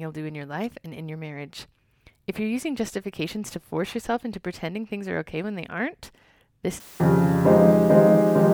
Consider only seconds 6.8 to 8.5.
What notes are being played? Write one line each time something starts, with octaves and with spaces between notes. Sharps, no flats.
F2 C#3 G3
F3 G#3 C4 D#4 G4
F3 G#3 C4 D#4 G4
F3 G#3 C4 D#4 G4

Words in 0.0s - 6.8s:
you'll do in your life and in your marriage. If you're using justifications to force yourself into pretending things are okay when they aren't, this